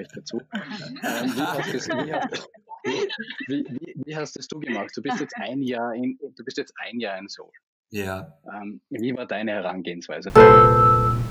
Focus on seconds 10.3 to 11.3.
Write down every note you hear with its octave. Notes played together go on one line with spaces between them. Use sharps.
C2 A#2 A4 B4 C5 E6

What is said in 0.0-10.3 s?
ich dazu. ähm, wie, hast das, wie, hast, wie, wie, wie hast das du gemacht? Du bist jetzt ein Jahr in, du bist jetzt ein Jahr in Seoul. Ja. Ähm, wie war deine Herangehensweise?